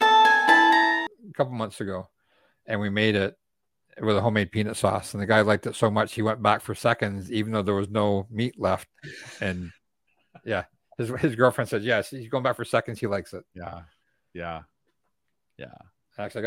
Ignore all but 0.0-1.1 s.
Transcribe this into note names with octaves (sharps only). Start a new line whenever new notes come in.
A4 A5
G#5
E4 A5
A#5